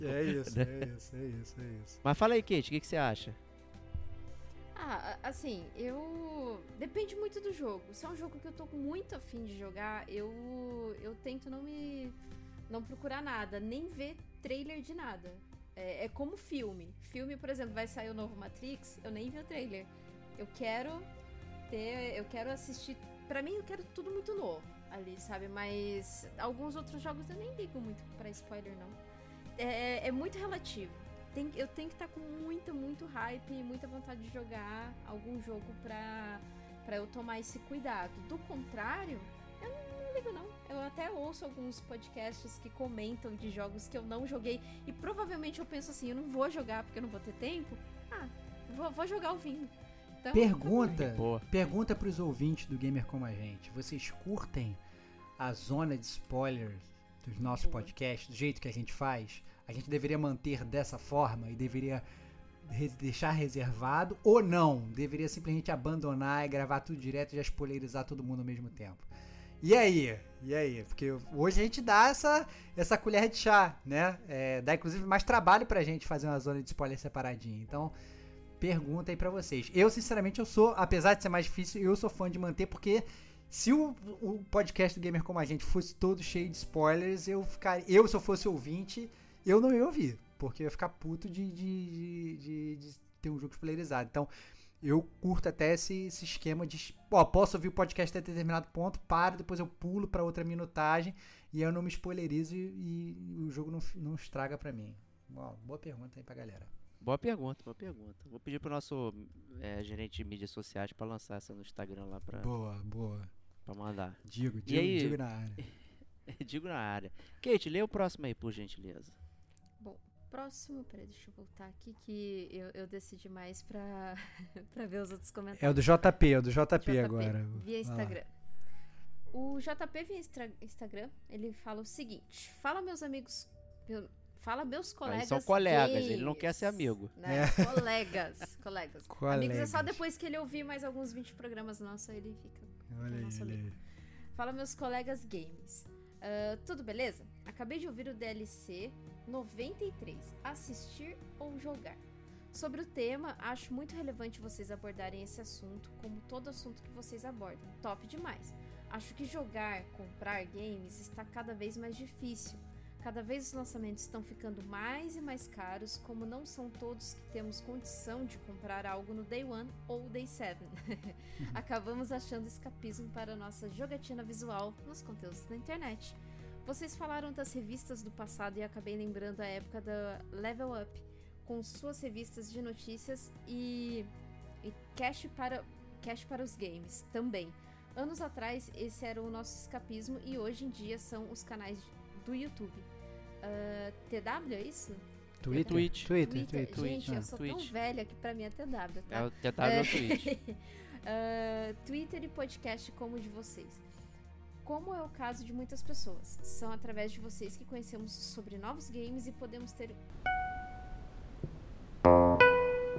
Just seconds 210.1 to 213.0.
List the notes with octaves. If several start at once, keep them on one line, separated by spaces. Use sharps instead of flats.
F#5
F2
B4